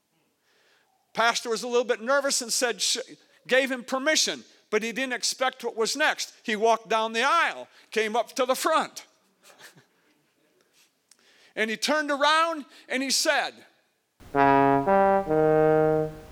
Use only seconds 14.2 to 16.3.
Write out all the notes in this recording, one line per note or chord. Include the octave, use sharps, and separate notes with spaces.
C#3
G3
D#3